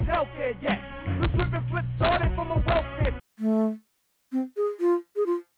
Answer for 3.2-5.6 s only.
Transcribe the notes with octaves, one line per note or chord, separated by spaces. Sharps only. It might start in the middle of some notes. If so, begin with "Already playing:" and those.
A3
C4
G#4
F4
G#4
F4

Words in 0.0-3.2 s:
welfare yet. The slip and flip started from a welfare